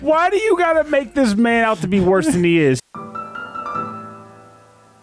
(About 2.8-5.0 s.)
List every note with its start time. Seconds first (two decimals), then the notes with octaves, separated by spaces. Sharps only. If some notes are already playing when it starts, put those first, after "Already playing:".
2.95 A2 E3 G3 D6
3.15 E6
3.35 F6
3.55 E6
3.66 D6
3.74 A2 E3 G3 E6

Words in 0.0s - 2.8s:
Why do you gotta make this man out to be worse than he is?